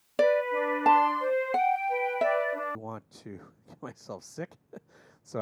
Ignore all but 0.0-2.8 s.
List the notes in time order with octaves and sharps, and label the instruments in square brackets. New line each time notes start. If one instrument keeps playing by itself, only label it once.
[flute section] B4 [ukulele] D5
[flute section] D4
[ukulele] A5 [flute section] C6
[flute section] C5
[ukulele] F#5 [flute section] G5
[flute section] B4
[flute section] D5 [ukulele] E5
[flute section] D4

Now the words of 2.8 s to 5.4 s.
want to get myself sick, so